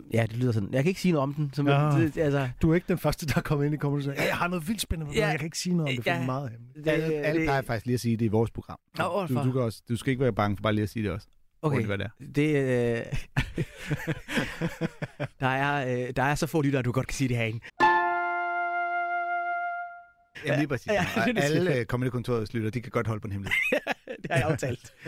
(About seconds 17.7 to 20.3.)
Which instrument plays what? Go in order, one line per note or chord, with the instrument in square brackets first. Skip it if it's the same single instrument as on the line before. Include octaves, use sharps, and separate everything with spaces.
[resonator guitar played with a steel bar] F4 A5 [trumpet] F5